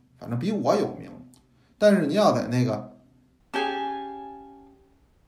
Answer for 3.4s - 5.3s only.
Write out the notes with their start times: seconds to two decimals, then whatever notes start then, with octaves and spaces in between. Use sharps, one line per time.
3.54 C#4 G4 G#4 F5 G#5 A5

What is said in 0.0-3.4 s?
反正比我有名。但是您要在那个